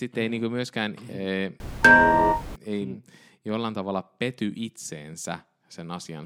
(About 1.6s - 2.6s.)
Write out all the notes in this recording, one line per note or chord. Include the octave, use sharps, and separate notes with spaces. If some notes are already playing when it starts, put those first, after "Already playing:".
E2 G#2 D4 A#5 G6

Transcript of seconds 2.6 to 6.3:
ei jollain tavalla pety itseensä sen asian